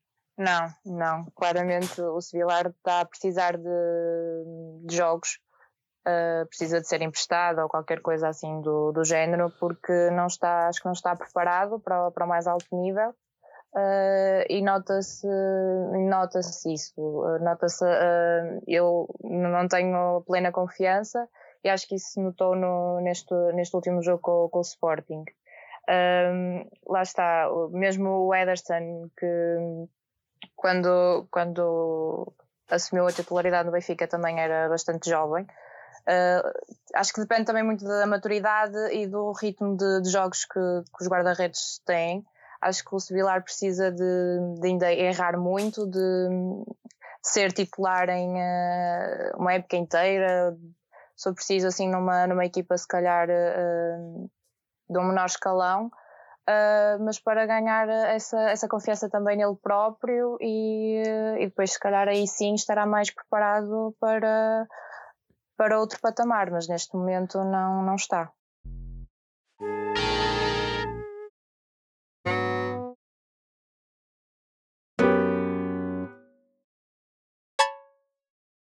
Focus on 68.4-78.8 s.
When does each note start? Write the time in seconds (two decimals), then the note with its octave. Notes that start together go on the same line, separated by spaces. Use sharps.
68.64 F1
69.61 G#2 G#4 A4 A5
69.97 A#1 A#4 G5
72.26 G#2 F#3 B3 D4
74.99 F#2 B3 G4
77.59 C#5 A5 B5 G#6 A6